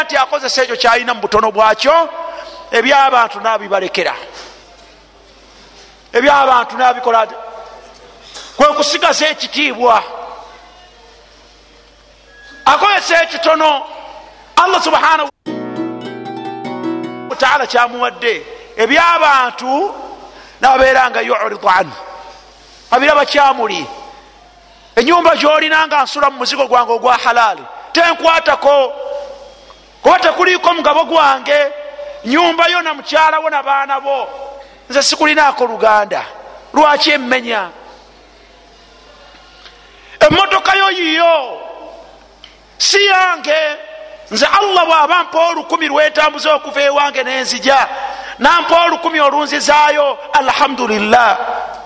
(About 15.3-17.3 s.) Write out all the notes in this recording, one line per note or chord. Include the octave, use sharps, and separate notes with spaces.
B2 F#3 A3 D#4 D#5
E4 E5
G4 F#5 G5
G4 G5
A5
G4 G5
B2 F#3 B3 F#4 F#5
E4 E5
F#4 F#5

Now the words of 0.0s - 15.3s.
nti akozesa ekyo kyalina mu butono bwakyo ebyabantu nabibalekera. Ebyabantu nabikola kwe kusigaza ekitiibwa. Akozesa ekitono allah subhanahu